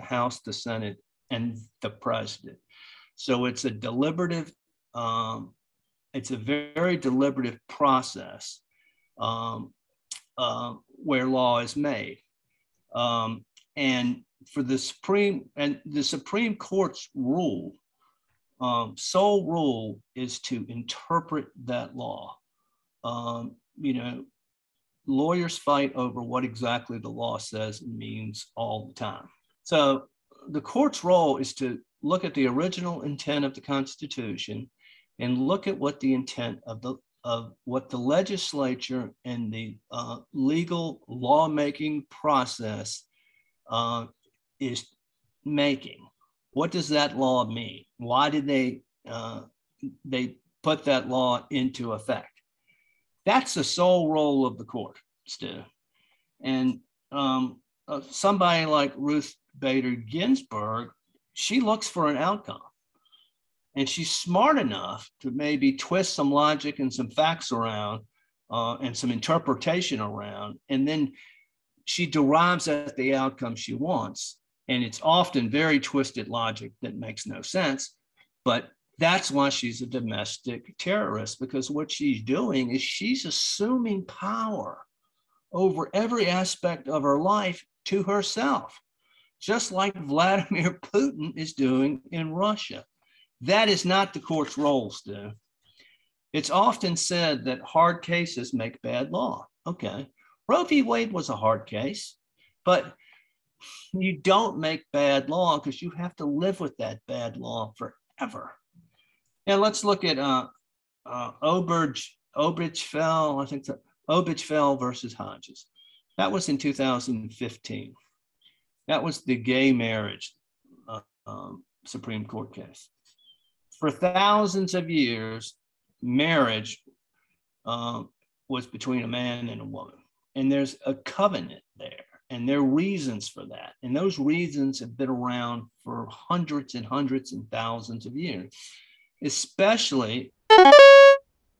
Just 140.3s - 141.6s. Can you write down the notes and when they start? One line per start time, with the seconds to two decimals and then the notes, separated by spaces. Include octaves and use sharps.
140.50 A4
140.58 F#4
140.65 C#4
140.72 D5
140.79 C#5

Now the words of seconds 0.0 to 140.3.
House, the Senate, and the president. So it's a deliberative, um, it's a very deliberative process um, uh, where law is made. Um, and for the Supreme and the Supreme Court's rule, um, sole rule is to interpret that law. Um, you know, lawyers fight over what exactly the law says and means all the time. So the court's role is to look at the original intent of the Constitution and look at what the intent of the of what the legislature and the uh, legal lawmaking process uh, is making. What does that law mean? Why did they uh, they put that law into effect? That's the sole role of the court, Stu. And um, uh, somebody like Ruth Bader Ginsburg, she looks for an outcome. And she's smart enough to maybe twist some logic and some facts around uh, and some interpretation around. And then she derives at the outcome she wants. And it's often very twisted logic that makes no sense. But that's why she's a domestic terrorist, because what she's doing is she's assuming power over every aspect of her life to herself, just like Vladimir Putin is doing in Russia. That is not the court's role, Stu. It's often said that hard cases make bad law. Okay. Roe v. Wade was a hard case, but you don't make bad law because you have to live with that bad law forever. And let's look at uh, uh, Oberg, Obergefell, I think the Obergefell versus Hodges. That was in 2015. That was the gay marriage uh, um, Supreme Court case for thousands of years, marriage uh, was between a man and a woman. And there's a covenant there, and there are reasons for that. And those reasons have been around for hundreds and hundreds and thousands of years, especially